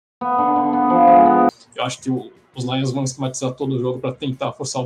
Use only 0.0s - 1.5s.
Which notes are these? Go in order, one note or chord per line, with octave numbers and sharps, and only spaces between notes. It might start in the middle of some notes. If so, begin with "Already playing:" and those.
B3
D3
D3
B3
F3
G#3
B3